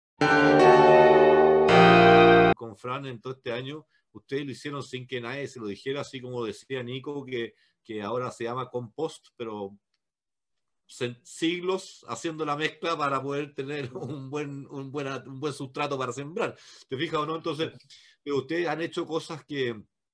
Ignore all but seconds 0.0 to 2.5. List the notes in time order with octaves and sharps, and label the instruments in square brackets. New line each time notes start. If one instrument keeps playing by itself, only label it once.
[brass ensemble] D#2 [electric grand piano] D3 G5 [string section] G4 A#4
[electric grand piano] F#4 [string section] A4 D#5
[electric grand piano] A#1 [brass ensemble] F4 G4 A#4 [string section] G5 D#6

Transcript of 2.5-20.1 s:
con Fran en todo este año, ustedes lo hicieron sin que nadie se lo dijera, así como decía Nico, que, que ahora se llama compost, pero siglos haciendo la mezcla para poder tener un buen, un, buen, un buen sustrato para sembrar. ¿Te fijas o no? Entonces, ustedes han hecho cosas que,